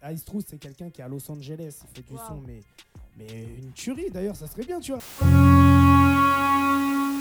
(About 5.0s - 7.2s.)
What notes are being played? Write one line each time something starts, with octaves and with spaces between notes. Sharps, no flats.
F2 C3 F3 C#4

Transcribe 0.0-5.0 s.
Ice True, c'est quelqu'un qui est à Los Angeles. Il fait du Wow. son, mais, mais une tuerie d'ailleurs. Ça serait bien, tu vois.